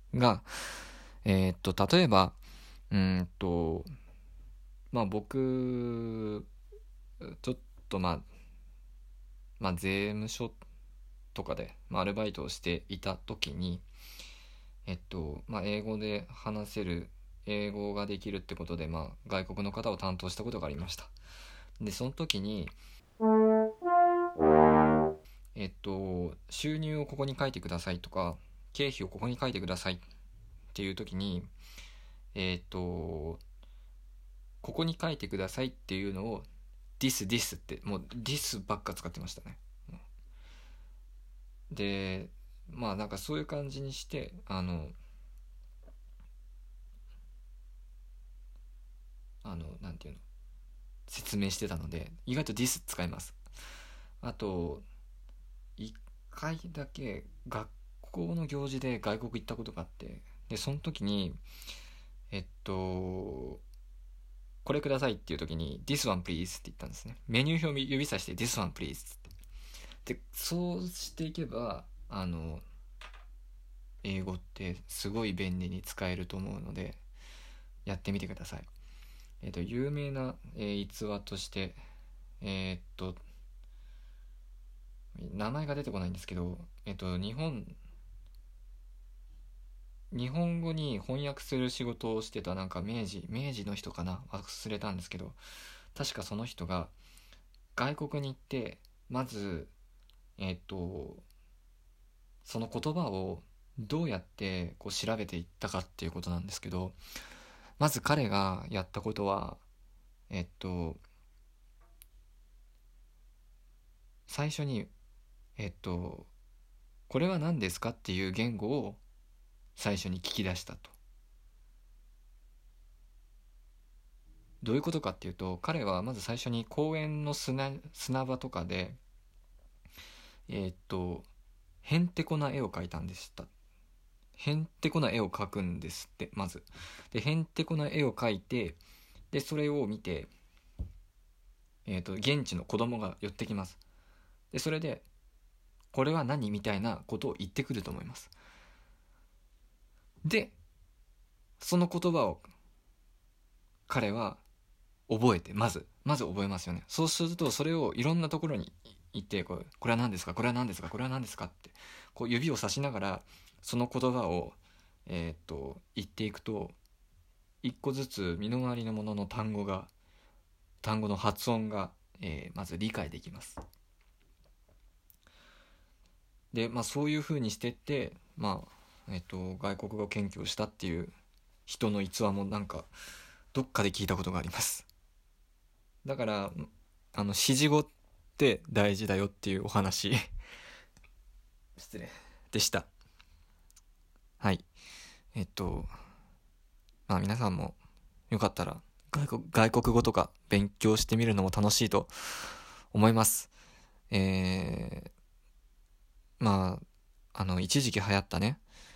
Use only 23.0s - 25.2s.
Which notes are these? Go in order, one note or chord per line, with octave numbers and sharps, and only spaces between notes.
A3
F4
D#2